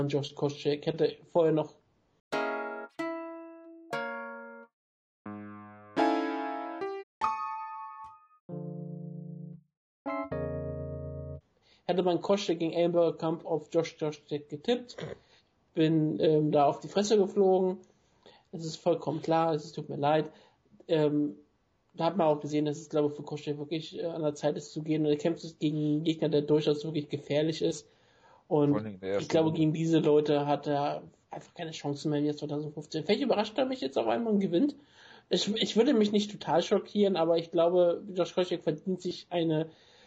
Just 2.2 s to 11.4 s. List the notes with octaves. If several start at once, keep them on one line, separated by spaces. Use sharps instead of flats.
A#3 C#4 E4 G#4 D#5
E4
A#3 C#5
G#2
C#4 D#4 E4 A4 F5 G#5
G4
A5 C#6 D#6
D3 F3
C#4 D4 E5 C6 E6 C7
E2 C#3 A#4 C#5 D#5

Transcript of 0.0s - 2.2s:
an Josh Koscheck. Hätte vorher noch,